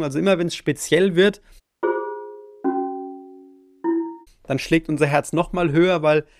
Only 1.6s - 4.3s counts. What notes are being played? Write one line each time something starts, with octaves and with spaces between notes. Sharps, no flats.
F4 G4 G#4 C5
C#4 F#4
E4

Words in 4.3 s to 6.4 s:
dann schlägt unser Herz nochmal höher, weil